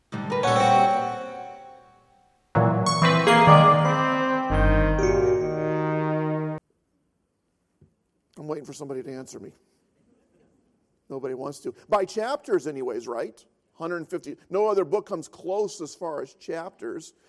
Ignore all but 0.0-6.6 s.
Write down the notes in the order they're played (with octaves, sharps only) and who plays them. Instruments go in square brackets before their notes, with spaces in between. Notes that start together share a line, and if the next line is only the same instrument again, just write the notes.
[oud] G#2 D3 G3
A#4 B4
[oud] A#2 G3 [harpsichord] C#4 A4 [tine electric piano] C#5 F#5
[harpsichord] C4 F#4
[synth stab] A#2 E3 F#3
C#6
E3 C4 B4
[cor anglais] A#3 [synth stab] G#4 C7
[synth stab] D#3 G#3 [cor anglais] D5
[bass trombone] C4 [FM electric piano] B5
[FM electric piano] G1 G2 G6 [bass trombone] D#3
[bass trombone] A#2 [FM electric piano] F#4 G4
[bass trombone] D#3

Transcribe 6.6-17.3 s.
I'm waiting for somebody to answer me. Nobody wants to. By chapters, anyways, right? 150. No other book comes close as far as chapters.